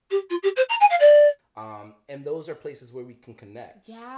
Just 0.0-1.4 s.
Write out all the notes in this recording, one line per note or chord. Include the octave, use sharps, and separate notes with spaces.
G4
F4
G4
C5
A#5
G#5
F5
D5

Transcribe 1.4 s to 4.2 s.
um, and those are places where we can connect Yeah.